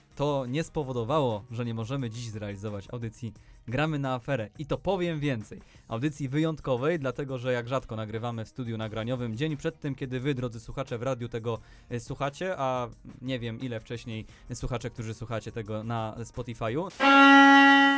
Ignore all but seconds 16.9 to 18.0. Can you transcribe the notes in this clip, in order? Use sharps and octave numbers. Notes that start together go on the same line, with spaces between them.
C#4